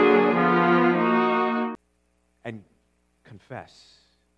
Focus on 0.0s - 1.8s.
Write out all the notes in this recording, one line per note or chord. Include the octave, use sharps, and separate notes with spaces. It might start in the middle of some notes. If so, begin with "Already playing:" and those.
Already playing: D3 F#3 A#3 D4 G#4
F3 B3 F4
A#3 D#4 F#4